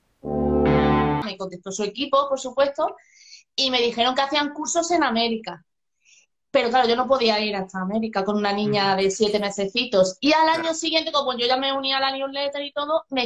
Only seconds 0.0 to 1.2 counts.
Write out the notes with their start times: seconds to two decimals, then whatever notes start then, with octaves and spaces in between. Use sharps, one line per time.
0.24 D2 C4
0.67 D3